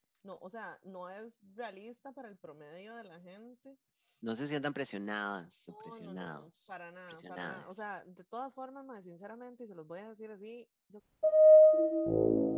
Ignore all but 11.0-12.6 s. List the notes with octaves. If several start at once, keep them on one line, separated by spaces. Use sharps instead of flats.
D#5
E4
A1